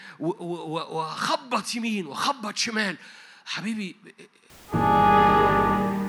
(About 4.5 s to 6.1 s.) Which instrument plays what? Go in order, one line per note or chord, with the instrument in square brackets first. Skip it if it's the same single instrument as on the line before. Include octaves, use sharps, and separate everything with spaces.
[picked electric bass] G1 A#2 E3 [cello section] D#3 G3 [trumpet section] D4 [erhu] G#4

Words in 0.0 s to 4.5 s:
وخبط يمين وخبط شمال. حبيبي